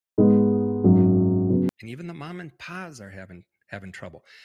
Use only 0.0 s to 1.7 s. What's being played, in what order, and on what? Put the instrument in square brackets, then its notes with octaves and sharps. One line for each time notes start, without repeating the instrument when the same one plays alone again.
[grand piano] G#2 G#3 B3
G#1 F#2 F#3
C#3 F#3 B3